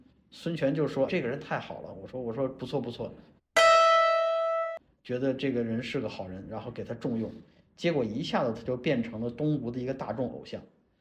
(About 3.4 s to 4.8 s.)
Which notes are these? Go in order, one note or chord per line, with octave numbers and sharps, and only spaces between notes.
D#5 E5